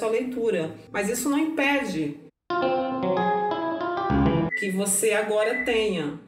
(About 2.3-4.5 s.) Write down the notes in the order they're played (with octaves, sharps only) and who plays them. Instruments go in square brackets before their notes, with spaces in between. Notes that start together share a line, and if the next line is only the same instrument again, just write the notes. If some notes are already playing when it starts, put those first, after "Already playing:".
[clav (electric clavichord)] F4
C4
F#3
G#4
E4
F4
G4
C#2
E3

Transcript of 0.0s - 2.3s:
à leitura. Mas isso não impede